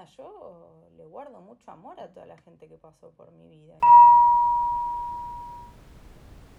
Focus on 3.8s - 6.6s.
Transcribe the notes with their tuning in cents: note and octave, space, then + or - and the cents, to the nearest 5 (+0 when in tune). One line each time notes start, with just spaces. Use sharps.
A#5 +45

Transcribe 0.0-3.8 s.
yo le guardo mucho amor a toda la gente que pasó por mi vida,